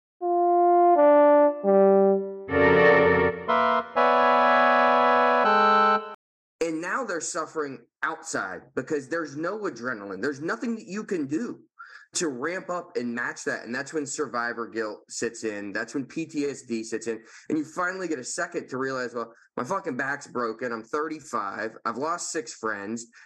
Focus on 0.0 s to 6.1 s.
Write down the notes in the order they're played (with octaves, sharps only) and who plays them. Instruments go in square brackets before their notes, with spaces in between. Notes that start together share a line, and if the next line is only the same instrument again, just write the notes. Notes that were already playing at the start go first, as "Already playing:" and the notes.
[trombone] F4
D4
G3
[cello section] F2 C#3 F#4 A4 A#4 D5
[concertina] A#3 A#4 B4 E5 C6
B3 B4 C#5 D5 E5 G#5
G#3 A4 G5 E6 F#6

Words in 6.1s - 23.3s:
and now they're suffering outside because there's no adrenaline. There's nothing that you can do to ramp up and match that. And that's when survivor guilt sits in. That's when PTSD sits in. And you finally get a second to realize, well, my fucking back's broken. I'm 35. I've lost six friends.